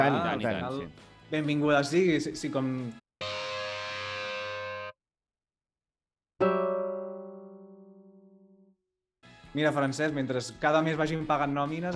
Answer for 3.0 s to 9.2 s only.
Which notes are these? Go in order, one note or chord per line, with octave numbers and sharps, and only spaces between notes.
C5 D#5
F#3 G3 G4 E5